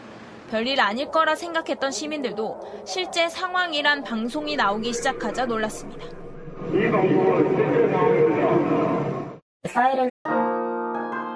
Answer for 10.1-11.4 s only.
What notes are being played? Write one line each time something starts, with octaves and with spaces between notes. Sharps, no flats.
F3 A#3 D#4 A#5
G#5
C5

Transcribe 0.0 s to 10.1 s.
별일 아닐 거라 생각했던 시민들도 실제 상황이란 방송이 나오기 시작하자 놀랐습니다. 사이렌